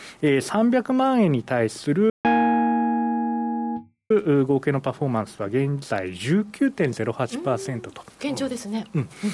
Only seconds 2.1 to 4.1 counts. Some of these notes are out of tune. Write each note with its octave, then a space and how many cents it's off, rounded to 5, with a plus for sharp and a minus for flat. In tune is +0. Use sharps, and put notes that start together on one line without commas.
A#3 +5 D#4 +30 G#5 -5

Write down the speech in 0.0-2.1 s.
えー、300万円に対する